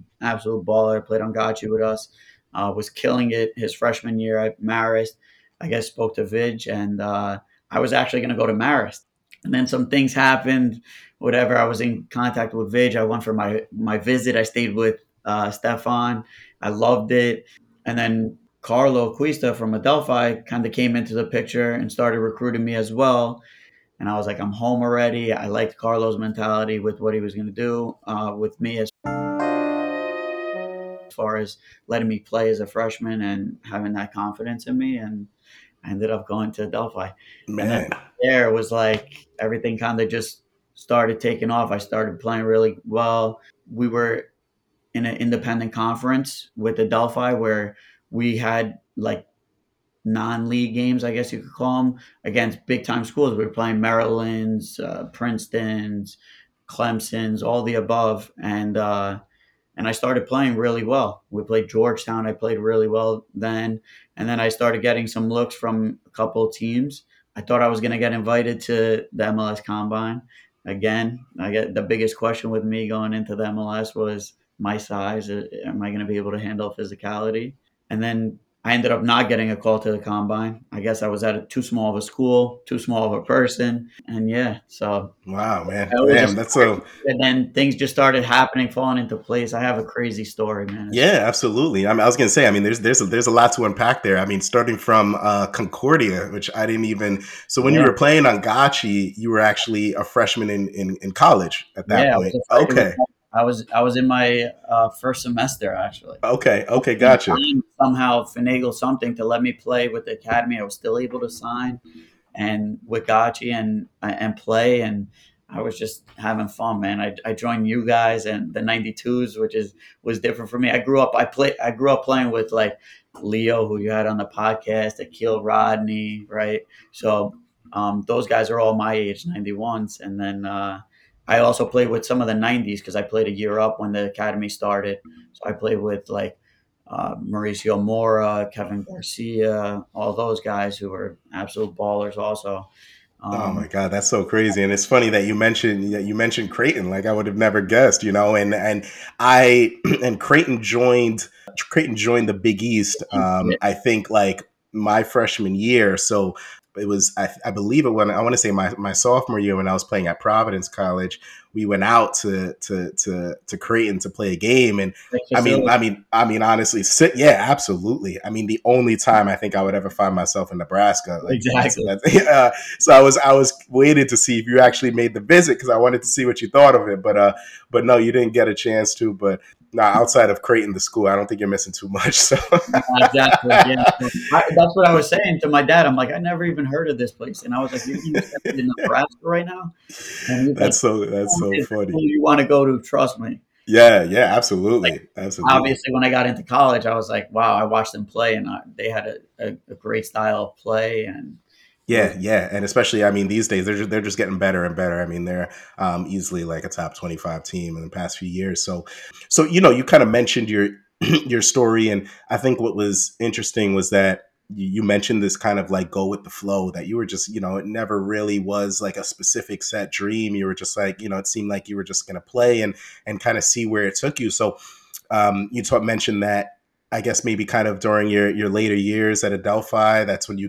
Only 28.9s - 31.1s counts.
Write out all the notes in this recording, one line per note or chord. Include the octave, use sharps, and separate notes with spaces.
C2 D4 A4 F5
F4 F#4 C5 D#5
F#3